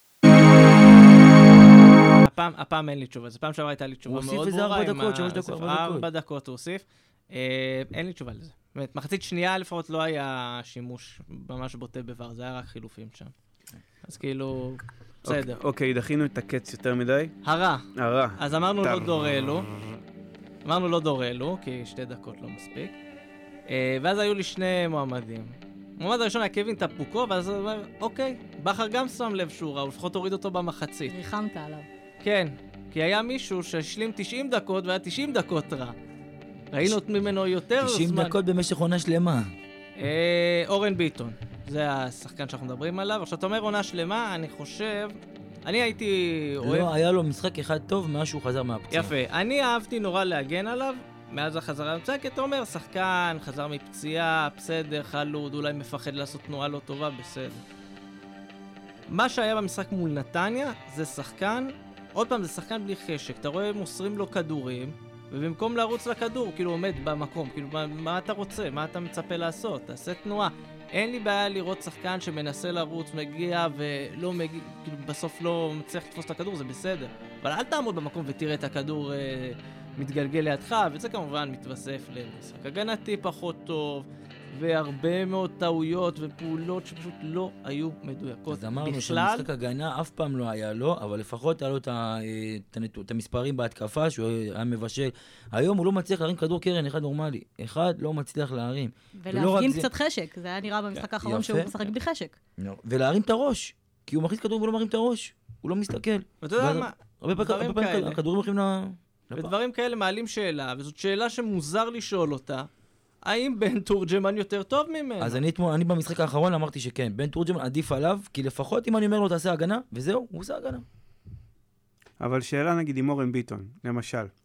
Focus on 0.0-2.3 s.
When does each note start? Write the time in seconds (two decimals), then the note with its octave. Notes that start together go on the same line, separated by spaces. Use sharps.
0.23 D#3 G#3 C4 D#4 C#6 C#7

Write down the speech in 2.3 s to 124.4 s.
הפעם, הפעם אין לי תשובה, זו פעם שעברה הייתה לי תשובה הוא מאוד הוסיף ברורה. איזה ארבע דקות, שלוש דקות, ארבע דקות. ארבע דקות הוא הוסיף. אה, אין לי תשובה לזה. באמת, מחצית שנייה לפחות לא היה שימוש ממש בוטה בVAR, זה היה רק חילופים שם. אז כאילו, בסדר. אוקיי, אוקיי, דחינו את הקץ יותר מדי. הרע, הרע. אז אמרנו. לא דור אלו. אמרנו לא דור אלו, כי שתי דקות לא מספיק. אה, ואז היו לי שני מועמדים. המועמד הראשון היה קווין טפוקו, ואז הוא אומר, אוקיי, בכר גם שם לב שהוא רע, הוא לפחות הוריד אותו במחצית. ריחמת עליו. כן, כי היה מישהו שהשלים 90 דקות והיה 90 דקות רע. ראינו ממנו יותר 90 זמן. דקות במשך עונה שלמה. אה, אורן ביטון, זה השחקן שאנחנו מדברים עליו. עכשיו, אתה אומר עונה שלמה, אני חושב... אני הייתי אוהב... לא היה לו משחק אחד טוב מאז שהוא חזר מהפציעה. יפה. אני אהבתי נורא להגן עליו מאז החזרה לפציעה, כי אתה אומר, שחקן, חזר מפציעה, בסדר, חלוד, אולי מפחד לעשות תנועה לא טובה, בסדר. מה שהיה במשחק מול נתניה, זה שחקן, עוד פעם, זה שחקן בלי חשק. אתה רואה, מוסרים לו כדורים, ובמקום לרוץ לכדור, כאילו עומד במקום. כאילו, מה, מה אתה רוצה? מה אתה מצפה לעשות? תעשה תנועה. אין לי בעיה לראות שחקן שמנסה לרוץ, מגיע ולא מגיע, כאילו בסוף לא מצליח לתפוס את הכדור, זה בסדר. אבל אל תעמוד במקום ותראה את הכדור אה, מתגלגל לידך, וזה כמובן מתווסף למשחק הגנתי פחות טוב, והרבה מאוד טעויות ופעולות שפשוט לא היו מדויקות אז אמרנו בכלל. שמשחק הגנה אף פעם לא היה לו, אבל לפחות היה לו את ה- את הנתו- את המספרים בהתקפה, שהוא היה מבשל. היום הוא לא מצליח להרים כדור קרן אחד נורמלי. אחד לא מצליח להרים. ולהפגין זה- קצת חשק, זה היה נראה במשחק האחרון. שהוא משחק בלי חשק. ולהרים את הראש. כי הוא מכניס כדור ולא מרים את הראש. הוא לא מסתכל. ואתה יודע מה? הרבה פעמים- דברים הרבה פעמים כאלה. הכדורים הולכים ל... ודברים כאלה מעלים שאלה, וזאת שאלה שמוזר לשאול אותה, האם בן תורג'מן יותר טוב ממנו? אז אני אתמול, אני במשחק האחרון אמרתי שכן, בן תורג'מן עדיף עליו, כי לפחות אם אני אומר לו תעשה הגנה, וזהו, הוא עושה הגנה. אבל שאלה נגיד עם אורן ביטון, למשל.